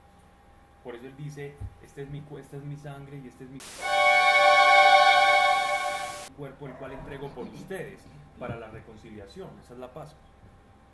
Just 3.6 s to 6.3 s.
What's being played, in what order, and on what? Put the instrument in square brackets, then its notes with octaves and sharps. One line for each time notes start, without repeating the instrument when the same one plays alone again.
[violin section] D5 F#5 G5 C#6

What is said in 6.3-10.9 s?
cuerpo, el cual entrego por ustedes para la reconciliación. Esa es la paz.